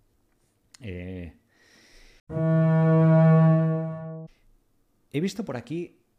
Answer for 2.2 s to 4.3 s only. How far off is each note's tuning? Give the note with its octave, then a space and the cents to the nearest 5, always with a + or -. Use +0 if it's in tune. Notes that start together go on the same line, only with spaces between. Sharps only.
E3 -45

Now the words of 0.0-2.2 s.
Eh,